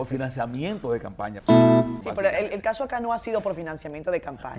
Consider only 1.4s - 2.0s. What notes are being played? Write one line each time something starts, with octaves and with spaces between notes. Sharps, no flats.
B2 A3 E4